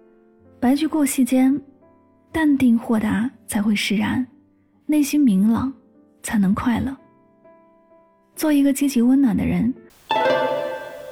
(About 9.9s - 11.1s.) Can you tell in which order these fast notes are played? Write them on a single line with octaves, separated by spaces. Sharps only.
A5 E5 B4 C5 D5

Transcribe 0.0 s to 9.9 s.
白驹过隙间，淡定豁达才会释然，内心明朗才能快乐。做一个积极温暖的人，